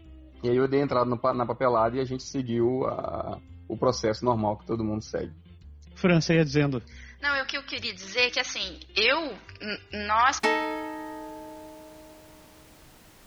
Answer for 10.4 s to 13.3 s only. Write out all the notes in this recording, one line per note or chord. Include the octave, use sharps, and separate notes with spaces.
D#4 A4 G#5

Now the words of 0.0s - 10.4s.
E aí eu dei entrada no na papelada e a gente seguiu a- o processo normal que todo mundo segue. França ia dizendo, Não, o que eu queria dizer é que assim, eu, nós